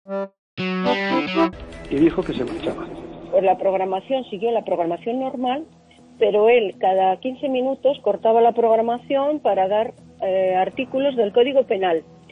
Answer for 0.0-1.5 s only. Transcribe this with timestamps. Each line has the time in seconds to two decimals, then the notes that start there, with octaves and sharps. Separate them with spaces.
0.08 G3
0.59 F#3
0.84 G3 B3 D4
1.11 D3 C4 E4
1.28 F#3
1.36 E4 G4